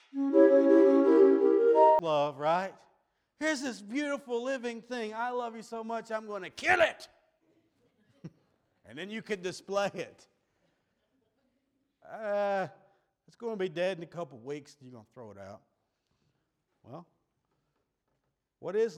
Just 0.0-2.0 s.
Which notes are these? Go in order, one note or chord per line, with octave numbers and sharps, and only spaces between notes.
C#4
E4 G4 C#5
C#4
E4 G4 C#5
C#4
E4 G4 A#4
C#4
E4 G4 A#4
A#4
D#5 A#5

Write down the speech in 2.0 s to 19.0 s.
love, right? Here's this beautiful living thing. I love you so much, I'm going to kill it. and then you could display it. Uh, it's going to be dead in a couple weeks. You're going to throw it out. Well, what is